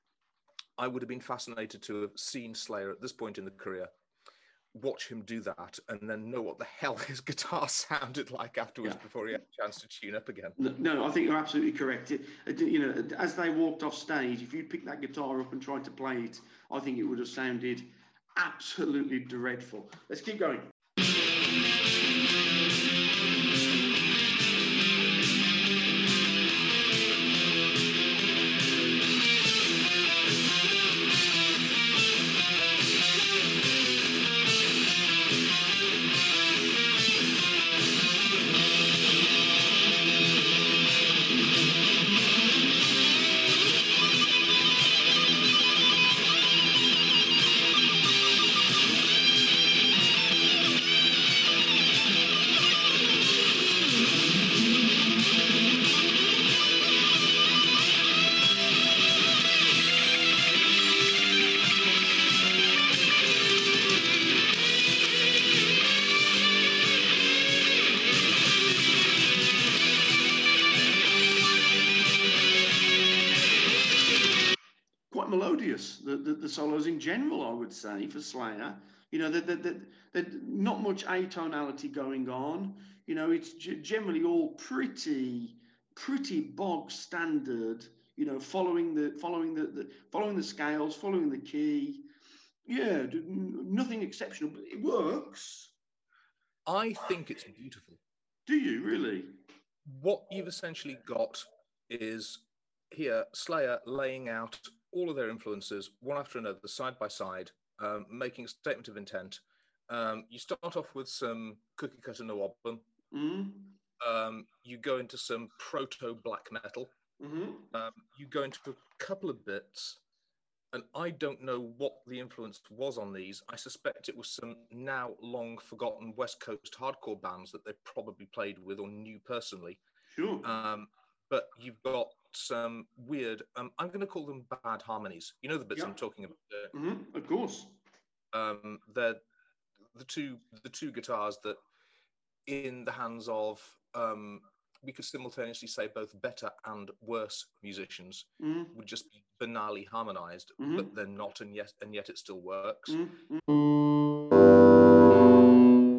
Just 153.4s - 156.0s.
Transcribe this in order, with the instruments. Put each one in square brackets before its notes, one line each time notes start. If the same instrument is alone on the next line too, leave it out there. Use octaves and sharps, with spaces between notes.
[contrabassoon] D3
[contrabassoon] E2 [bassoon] G2
[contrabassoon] B2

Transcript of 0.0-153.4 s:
I would have been fascinated to have seen Slayer at this point in the career, watch him do that, and then know what the hell his guitar sounded like afterwards Yeah. before he had a chance to tune up again. No, I think you're absolutely correct. It- you know, as they walked off stage, if you picked that guitar up and tried to play it, I think it would have sounded absolutely dreadful. Let's keep going. General, I would say, for Slayer. You know, that that that that not much atonality going on. You know, it's generally all pretty pretty bog standard. You know, following the following the, the following the scales, following the key. Yeah, nothing exceptional, but it works. I think it's beautiful. Do you really? What you've essentially got is here Slayer laying out all of their influences one after another, side by side, um, making a statement of intent. Um, you start off with some cookie cutter no album. Mm? Um, you go into some proto black metal. Mm-hmm. Um, you go into a couple of bits, and I don't know what the influence was on these. I suspect it was some now long forgotten West Coast hardcore bands that they probably played with or knew personally. Sure. Um, but you've got some weird, um, I'm going to call them bad harmonies. You know the bits Yeah. I'm talking about. Uh, hmm Of course. um, they're the two the two guitars that, in the hands of, um, we could simultaneously say both better and worse musicians Mm, would just be banally harmonized, Mhm. but they're not, and yet and yet it still works. mm, mm.